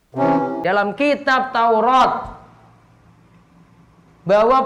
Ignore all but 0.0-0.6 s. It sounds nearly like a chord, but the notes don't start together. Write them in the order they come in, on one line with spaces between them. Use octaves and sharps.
C3 C#4 E3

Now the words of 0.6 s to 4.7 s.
dalam kitab Taurat. Bahwa